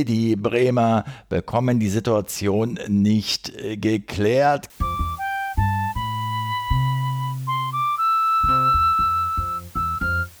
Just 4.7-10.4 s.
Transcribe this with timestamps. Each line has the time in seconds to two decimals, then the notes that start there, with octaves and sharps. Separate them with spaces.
4.80 F2 D6
4.99 E2
5.18 G5
5.57 G2 A5
5.95 A2 B5
6.71 C3
7.47 C6
7.73 D6
7.98 E6
8.43 D3
8.48 C3
8.74 E2
8.99 F2
9.37 F2
9.75 E2 E6
10.00 F2 F6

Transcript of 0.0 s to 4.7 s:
Die Bremer bekommen die Situation nicht äh, geklärt.